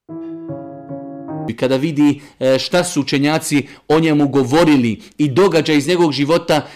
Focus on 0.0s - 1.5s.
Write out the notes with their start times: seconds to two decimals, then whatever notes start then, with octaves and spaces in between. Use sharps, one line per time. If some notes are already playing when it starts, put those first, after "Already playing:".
0.09 E3 E4
0.48 C#3 C#4
0.89 C#3 C#4
1.28 D#3 D#4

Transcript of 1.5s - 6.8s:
i kada vidi e, šta su učenjaci o njemu govorili i događa iz njegovog života,